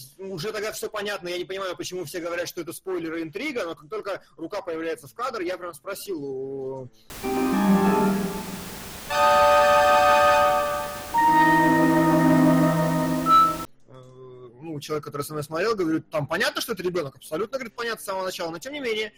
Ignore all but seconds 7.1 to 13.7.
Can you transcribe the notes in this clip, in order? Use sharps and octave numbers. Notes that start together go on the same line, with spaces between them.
C4 D#4 G4
D#4 F4 D#5
G3 D4 G#5
F3 G3
D#2 G#4 E5 A5 F6
D#2 A3 D5 F#5 A5 D#6 G6
E3 C4 D#4 A#5 A#6
E6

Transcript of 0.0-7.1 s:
уже тогда все понятно, я не понимаю, почему все говорят, что это спойлер и интрига, но как только рука появляется в кадр, я прям спросил у